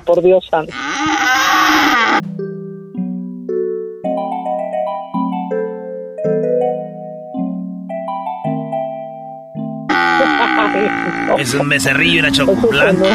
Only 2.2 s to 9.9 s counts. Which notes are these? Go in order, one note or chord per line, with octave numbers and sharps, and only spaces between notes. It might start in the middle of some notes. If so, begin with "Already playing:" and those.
Already playing: E3 G3
G4
F#3 B3
F#4 A4
F#3 A3 C4 D#5 F#5
G5 B5
F#5 A5
D#5 F#5
E5 G5
D#5 F#5
G5 B5
F#3 A3 C4 G5 B5
F#5 A5
A4 C5
D#5
E3 G3 B3 A4 C5
B4 D#5
D#5 F#5
F#3 A3 C4
E5 G5
G5 B5
F#5 A5
D#3 A3 C4 E5 G5
E5 G5
D#3 A3 C4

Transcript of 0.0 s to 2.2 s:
por Dios santo.